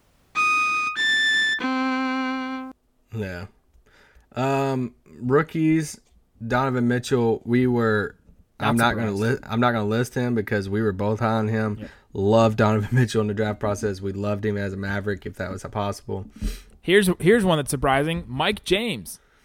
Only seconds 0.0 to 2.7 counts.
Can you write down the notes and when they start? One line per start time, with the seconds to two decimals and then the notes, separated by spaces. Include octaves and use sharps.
0.36 D#6
0.97 A6
1.61 C4